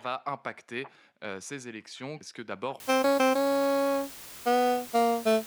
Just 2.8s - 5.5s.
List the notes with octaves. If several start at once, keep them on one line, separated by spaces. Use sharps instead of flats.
C4
C#4
C4
C#4
B3
A#3
A3